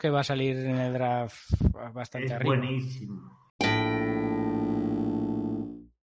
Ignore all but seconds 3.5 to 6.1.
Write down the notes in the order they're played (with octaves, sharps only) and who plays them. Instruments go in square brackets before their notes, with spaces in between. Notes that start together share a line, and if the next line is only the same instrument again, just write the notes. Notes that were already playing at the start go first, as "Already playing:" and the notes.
[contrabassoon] A#1 [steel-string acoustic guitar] A2 G5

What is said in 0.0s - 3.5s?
que va a salir en el draft bastante es arriba. buenísimo.